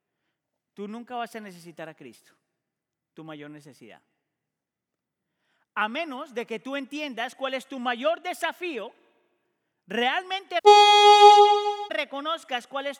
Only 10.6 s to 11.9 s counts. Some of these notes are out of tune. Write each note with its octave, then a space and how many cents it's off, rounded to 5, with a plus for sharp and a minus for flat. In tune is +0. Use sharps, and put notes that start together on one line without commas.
G#4 -5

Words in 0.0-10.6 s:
tú nunca vas a necesitar a Cristo, tu mayor necesidad. A menos de que tú entiendas cuál es tu mayor desafío, realmente